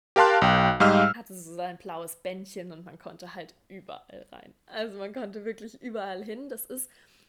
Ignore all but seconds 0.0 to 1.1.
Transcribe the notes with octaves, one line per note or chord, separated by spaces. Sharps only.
G4 A#4 F5 A5 C6 F#6
B1 G5
G#2 G3 D#5 F5 E6 F6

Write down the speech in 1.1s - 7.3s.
hatte so sein blaues Bändchen und man konnte halt überall rein. Also man konnte wirklich überall hin. Das ist